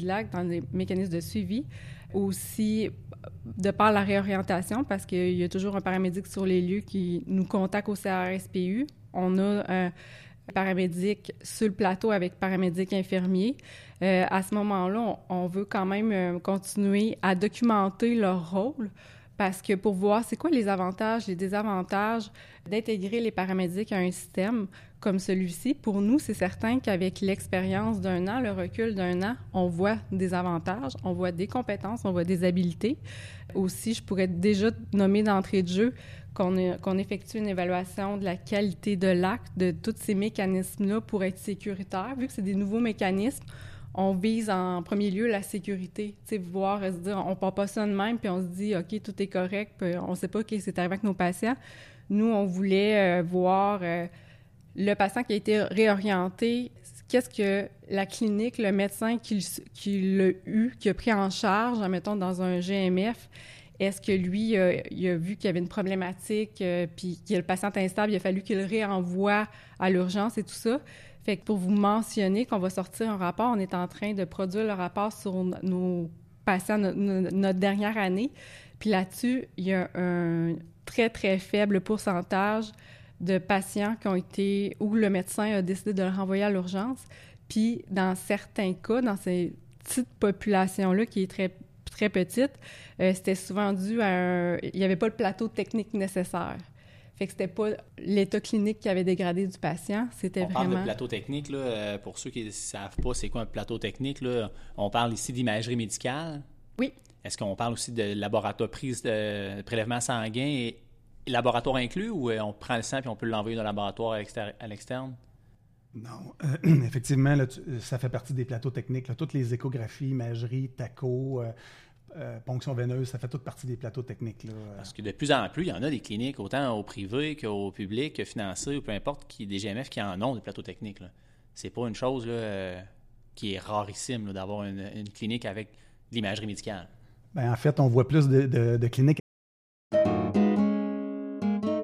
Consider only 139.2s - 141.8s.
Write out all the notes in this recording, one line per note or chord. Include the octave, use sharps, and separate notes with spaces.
D2 E4 D#5
F#2 A2 D3 D#4 F4 F#4
G#3 D#4 F4 F#4 B4
G#3 C#4
G#3 A#3
A3 D#4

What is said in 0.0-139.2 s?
l'acte, dans les mécanismes de suivi, aussi de par la réorientation, parce qu'il y a toujours un paramédic sur les lieux qui nous contacte au CRSPU. On a un paramédic sur le plateau avec paramédic infirmier. Euh, à ce moment-là, on, on, veut quand même euh, continuer à documenter leur rôle parce que pour voir c'est quoi les avantages, les désavantages d'intégrer les paramédics à un système comme celui-ci, pour nous, c'est certain qu'avec l'expérience d'un an, le recul d'un an, on voit des avantages, on voit des compétences, on voit des habiletés. Aussi, je pourrais déjà nommer d'entrée de jeu qu'on effectue une évaluation de la qualité de l'acte, de tous ces mécanismes-là pour être sécuritaire. Vu que c'est des nouveaux mécanismes, on vise en premier lieu la sécurité, tu sais, voir, se dire, on part pas ça de même, puis on se dit, OK, tout est correct, puis on sait pas ce qui est arrivé avec nos patients. Nous, on voulait euh, voir euh, le patient qui a été réorienté, qu'est-ce que la clinique, le médecin qui, l'a eu, qui a pris en charge, mettons, dans un GMF, est-ce que lui, euh, il a vu qu'il y avait une problématique, euh, puis a le patient instable, il a fallu qu'il le réenvoie à l'urgence et tout ça. Fait que pour vous mentionner qu'on va sortir un rapport, on est en train de produire le rapport sur nos patients, notre dernière année. Puis là-dessus, il y a un très, très faible pourcentage de patients qui ont été, où le médecin a décidé de le renvoyer à l'urgence. Puis dans certains cas, dans ces petites populations-là qui est très très petite, euh, c'était souvent dû à un... Il n'y avait pas le plateau technique nécessaire. Fait que c'était pas l'état clinique qui avait dégradé du patient, c'était vraiment... On parle de plateau technique, là, euh, pour ceux qui ne savent pas c'est quoi un plateau technique, là, on parle ici d'imagerie médicale. Oui. Est-ce qu'on parle aussi de laboratoire prise de prélèvement sanguin et laboratoire inclus ou euh, on prend le sang puis on peut l'envoyer dans le laboratoire à l'externe? Non, effectivement, ça fait partie des plateaux techniques. Toutes les échographies, imagerie, TACO, euh, ponction veineuse, ça fait toute partie des plateaux techniques. Là. Parce que de plus en plus, il y en a des cliniques, autant au privé qu'au public, que financé, ou peu importe, qui, des GMF qui en ont des plateaux techniques. C'est pas une chose là, euh, qui est rarissime d'avoir une, clinique avec l'imagerie médicale. Ben, en fait, on voit plus de, cliniques